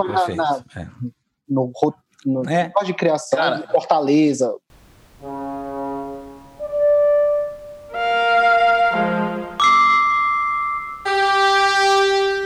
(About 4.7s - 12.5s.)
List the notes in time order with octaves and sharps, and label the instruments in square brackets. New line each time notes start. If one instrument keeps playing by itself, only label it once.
[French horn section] C#3
D5
[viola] A#4 F5
F3 G#3
[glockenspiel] D6 E6 C7
[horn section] G4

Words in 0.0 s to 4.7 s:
vai na, na, é. no, no é. de criação, Cara, Fortaleza,